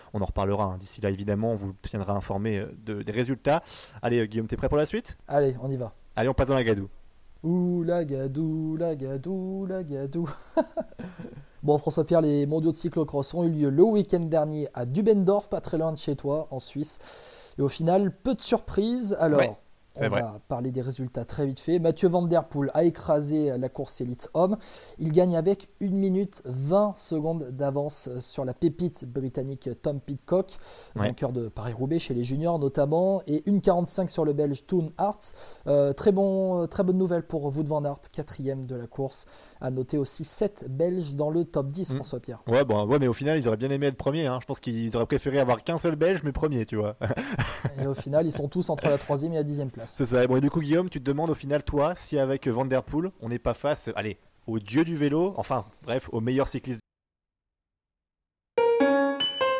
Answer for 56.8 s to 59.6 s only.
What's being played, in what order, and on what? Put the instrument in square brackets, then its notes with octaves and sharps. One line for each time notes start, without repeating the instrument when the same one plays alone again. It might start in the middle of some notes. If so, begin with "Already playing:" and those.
[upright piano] A#4
C#4
F#7
C5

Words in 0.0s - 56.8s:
On en hein. d'ici là, évidemment, on vous tiendra informé euh, de, des résultats. Allez, euh, Guillaume, t'es prêt pour la suite? Allez, on y va. Allez, on passe dans la gadou. Ouh, la gadou, la gadou, la gadou. bon, François-Pierre, les mondiaux de cyclocross ont eu lieu le week-end dernier à Dubendorf, pas très loin de chez toi, en Suisse. Et au final, peu de surprises. Alors, on va parler des résultats très vite fait. Mathieu Van Der Poel a écrasé la course élite homme. Il gagne avec 1 minute 20 secondes d'avance sur la pépite britannique Tom Pitcock, vainqueur de Paris-Roubaix chez les juniors notamment, et 1,45 sur le belge Toon Hart. Euh, très, bon, très bonne nouvelle pour Wout Van Aert, quatrième de la course. À noter aussi 7 belges dans le top 10, mm. François-Pierre. Ouais, bon, ouais, mais au final, ils auraient bien aimé être premier. Hein. Je pense qu'ils auraient préféré avoir qu'un seul belge, mais premier, tu vois. et au final, ils sont tous entre la troisième et la dixième place. C'est ça. Bon, et du coup, Guillaume, tu te demandes au final, toi, si avec Van Der Poel, on n'est pas face, allez, au dieu du vélo, enfin, bref, au meilleur cycliste